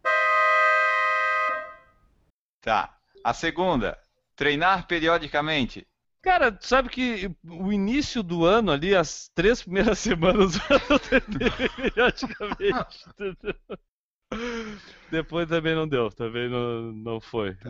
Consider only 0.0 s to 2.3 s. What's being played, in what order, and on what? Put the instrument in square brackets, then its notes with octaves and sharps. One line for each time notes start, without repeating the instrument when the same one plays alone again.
[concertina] C5 D#5 E5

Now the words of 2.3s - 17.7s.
Tá. A segunda, treinar periodicamente. Cara, sabe que o início do ano ali, as três primeiras semanas eu treinei periodicamente. Depois também não deu, também não, não foi, tá.